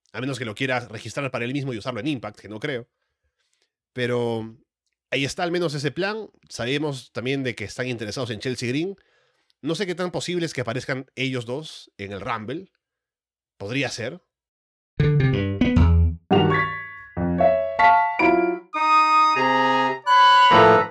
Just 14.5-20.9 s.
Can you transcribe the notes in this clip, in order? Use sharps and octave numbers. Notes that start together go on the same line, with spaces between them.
D3
C3
G2
B3
E2
G2 D#3 F#4 G4 F7
C#6 G#6 A6 B6
F2
C#5 E5
F5 A5 C#6 F6 B6
F#3 E4 F4 B5 D7
D#4 D#6
C3 G#4 A#5
C#5 B5 F#6
A2 F3 A#3 A4 B4 A#5